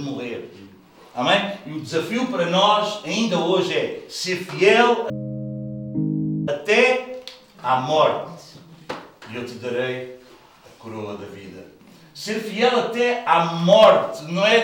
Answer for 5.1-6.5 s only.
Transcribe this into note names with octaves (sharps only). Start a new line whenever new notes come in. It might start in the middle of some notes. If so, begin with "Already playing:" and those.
Already playing: C3 G#3 D#4 C5 D#5
D#3 G#3 C4 D#4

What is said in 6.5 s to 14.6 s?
até à morte. E eu te darei a coroa da vida. Ser fiel até à morte não é